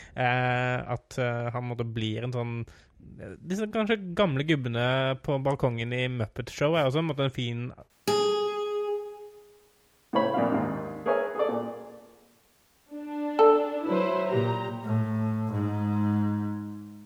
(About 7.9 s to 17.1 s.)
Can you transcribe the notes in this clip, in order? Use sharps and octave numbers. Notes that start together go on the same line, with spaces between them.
G#4
A2 C#3 C5 C#5 B5
F2 A#2 D4 F5
D#2 G#2
G#4 A#4 B4 C#5 E5 G#5
G#4 A4 D5
A#2
D4
A4
F#3 E4 B4 C5
A#2 G4 A#5
A2
G#2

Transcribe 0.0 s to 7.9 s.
eh, at han måtte blir en sånn disse kanskje gamle gubbene på balkongen i Muppet Show er også en, måte, en fin